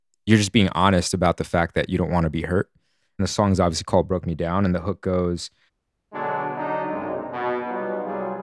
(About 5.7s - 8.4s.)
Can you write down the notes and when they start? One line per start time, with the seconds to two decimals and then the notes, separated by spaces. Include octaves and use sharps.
6.13 B2 D3 F#3 G#3 D4
6.57 D3 F#3 D4 D#4
6.92 B1 F#2 C3 G#3
7.33 B2
7.67 F#3 G3 B3 D#4 F4
8.06 C2 F#3 G3 F4 G#4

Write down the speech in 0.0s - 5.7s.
you're just being honest about the fact that you don't want to be hurt. And the song is obviously called broke me down and the hook goes